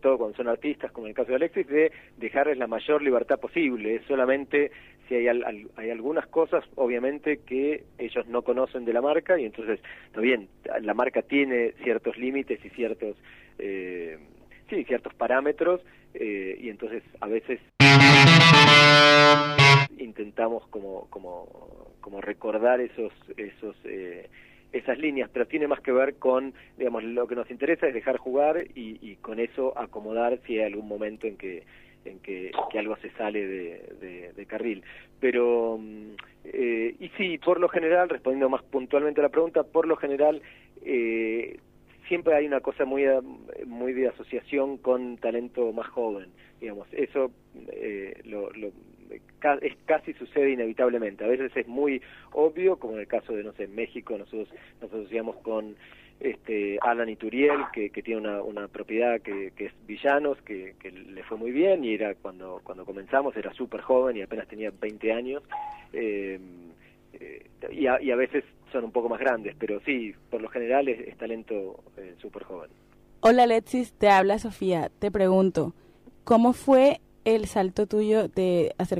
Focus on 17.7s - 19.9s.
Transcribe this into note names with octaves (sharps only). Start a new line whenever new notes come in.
C#3
C#3
D3
C#3
E3
E3
D3
D3
C#3